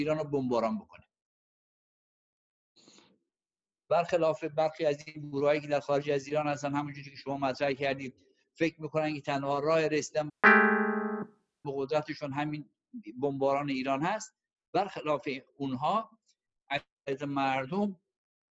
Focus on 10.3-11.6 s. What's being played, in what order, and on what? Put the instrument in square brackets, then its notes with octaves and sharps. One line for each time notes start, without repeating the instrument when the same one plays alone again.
[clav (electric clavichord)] G#3 A3 G4